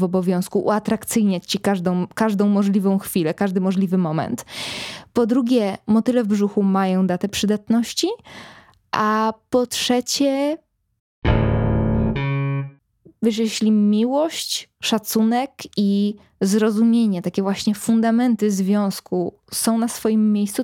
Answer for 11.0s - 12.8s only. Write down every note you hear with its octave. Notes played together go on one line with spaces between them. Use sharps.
D1 A1 D#2 A2
C#3